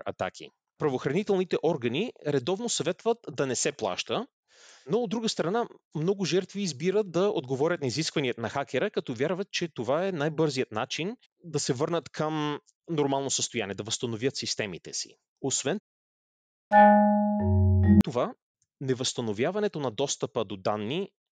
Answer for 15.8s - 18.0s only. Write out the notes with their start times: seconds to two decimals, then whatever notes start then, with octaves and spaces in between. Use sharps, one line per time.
16.71 G#3 D#5 G5 G#5 F#6 A6
17.40 F#2
17.83 D#3 G3 G#3 E4